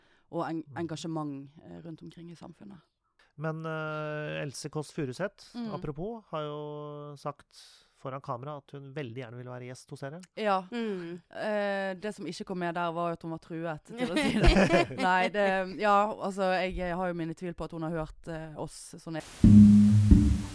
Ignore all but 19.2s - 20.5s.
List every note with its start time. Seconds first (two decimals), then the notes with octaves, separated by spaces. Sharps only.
19.44 G#2
20.11 D4